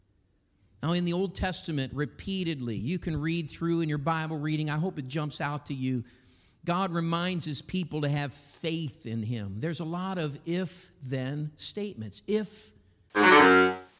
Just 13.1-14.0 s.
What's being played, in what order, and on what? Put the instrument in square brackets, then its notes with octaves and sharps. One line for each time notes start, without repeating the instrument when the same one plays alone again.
[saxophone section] G#2
F#3
D3
F#2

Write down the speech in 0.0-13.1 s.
Now, in the Old Testament, repeatedly, you can read through in your Bible reading, I hope it jumps out to you. God reminds his people to have faith in him. There's a lot of if then statements. If